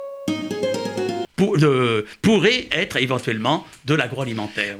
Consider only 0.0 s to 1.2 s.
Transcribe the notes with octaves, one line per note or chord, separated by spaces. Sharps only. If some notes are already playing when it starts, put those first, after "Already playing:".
Already playing: C#5
D#4
G#4
C5
A#4
G#4
F#4
F4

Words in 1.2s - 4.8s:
Pour, pourrait être éventuellement de l'agroalimentaire.